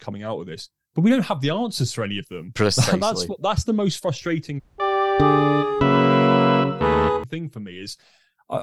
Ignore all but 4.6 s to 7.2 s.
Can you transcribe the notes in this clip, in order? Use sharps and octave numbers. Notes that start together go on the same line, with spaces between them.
G4 D5
D3 G#4
C#3 F#3 A#3 B4 E5
D#2 A3 G#4 B4